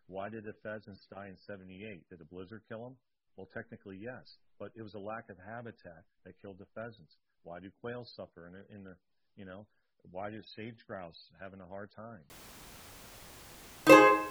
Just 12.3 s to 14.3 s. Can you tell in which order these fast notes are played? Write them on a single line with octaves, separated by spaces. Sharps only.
D#4 C5 G#4